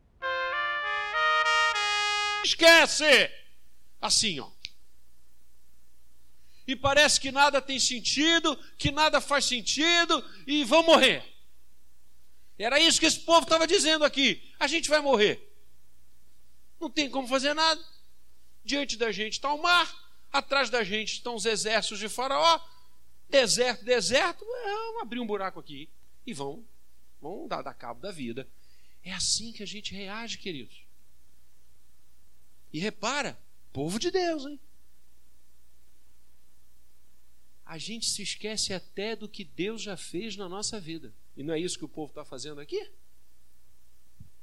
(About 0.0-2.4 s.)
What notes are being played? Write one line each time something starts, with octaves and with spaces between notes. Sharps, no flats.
F4 C5
D5
G#4
A#4 D#5
A#4 D#5
G#4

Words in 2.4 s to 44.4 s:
esquece. Assim, ó e parece que nada tem sentido, que nada faz sentido e vão morrer. Era isso que esse povo estava dizendo aqui. A gente vai morrer. Não tem como fazer nada. Diante da gente está o mar, atrás da gente estão os exércitos de Faraó. Deserto, deserto, vamos abrir um buraco aqui e vão, vão dar, dar cabo da vida. É assim que a gente reage, queridos. E repara, povo de Deus, hein? a gente se esquece até do que Deus já fez na nossa vida. E não é isso que o povo está fazendo aqui?